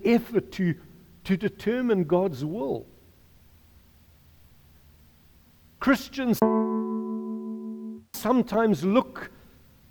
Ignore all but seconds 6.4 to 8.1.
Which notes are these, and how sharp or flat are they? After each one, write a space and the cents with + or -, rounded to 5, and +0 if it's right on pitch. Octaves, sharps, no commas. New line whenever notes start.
A3 +0 F#4 +0 B5 +25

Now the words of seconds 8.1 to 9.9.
sometimes look